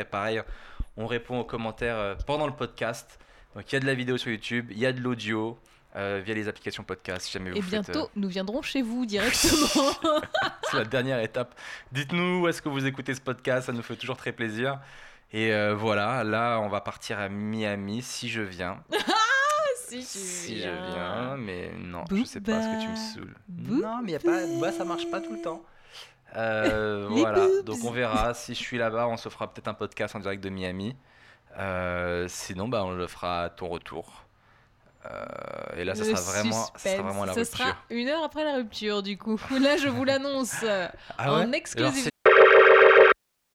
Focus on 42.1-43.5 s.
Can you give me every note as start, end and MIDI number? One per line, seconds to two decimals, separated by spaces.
42.26 43.12 67
42.26 43.12 69
42.26 43.12 70
42.26 43.12 72
42.26 43.12 73
42.26 43.12 75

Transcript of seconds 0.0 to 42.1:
Et pareil, on répond aux commentaires euh, pendant le podcast. Donc il y a de la vidéo sur YouTube, il y a de l'audio euh, via les applications podcast. si Jamais vous Et faites, euh, bientôt, nous viendrons chez vous directement. c'est la dernière étape. Dites-nous où est-ce que vous écoutez ce podcast, ça nous fait toujours très plaisir. Et euh, voilà, là on va partir à Miami si je viens. si tu Si je viens. mais non, je sais pas, est-ce que tu me saoules Booba. Non, mais y a pas, bah, ça marche pas tout le temps. Euh, voilà, boobs. donc on verra. Si je suis là-bas, on se fera peut-être un podcast en direct de Miami. Euh, sinon, bah, on le fera à ton retour. Euh, et là, ça sera vraiment, ça sera vraiment la Ce rupture. sera une heure après la rupture, du coup. Là, je vous l'annonce. Ah en ouais? Alors, si je exclusivité.